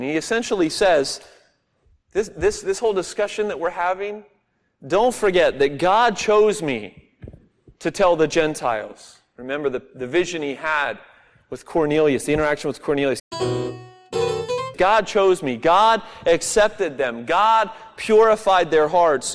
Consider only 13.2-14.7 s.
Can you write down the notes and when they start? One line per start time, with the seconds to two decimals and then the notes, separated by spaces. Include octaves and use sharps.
13.32 E4
13.40 C2 B2 F#4
14.13 F#2 D#3 A4
14.21 B4
14.28 A4
14.49 B4
14.58 C5